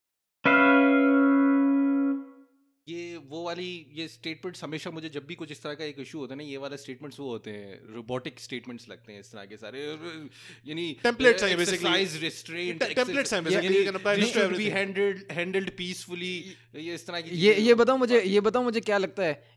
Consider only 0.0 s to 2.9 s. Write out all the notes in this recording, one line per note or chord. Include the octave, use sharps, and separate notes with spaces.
C#4 B4 E5 F5